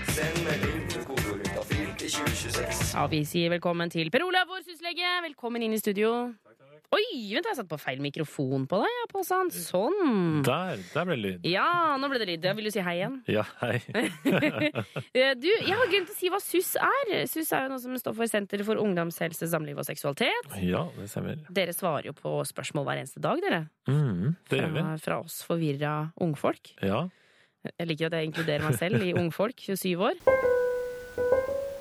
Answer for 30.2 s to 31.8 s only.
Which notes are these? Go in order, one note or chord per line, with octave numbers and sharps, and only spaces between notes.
C5
B4
B4
C5
C#5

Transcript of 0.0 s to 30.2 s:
Send melding 2026. Ja, Vi sier velkommen til Per Olav, vår syslege. Velkommen inn i studio. Oi, vent, jeg satt på feil mikrofon på deg. Ja, Påsan. Sånn. Der, der ble det lyd. Ja, nå ble det lyd. Da vil du si hei igjen? Ja, hei. Eh, Du, jeg har glemt å si hva SUS er. SUS er jo noe som står for Senter for ungdomshelse, samliv og seksualitet. Ja, det stemmer. Dere svarer jo på spørsmål hver eneste dag, dere. Mm, det gjør vi. Fra, fra oss forvirra ungfolk. Ja. Jeg liker at jeg inkluderer meg selv i ungfolk, 27 år.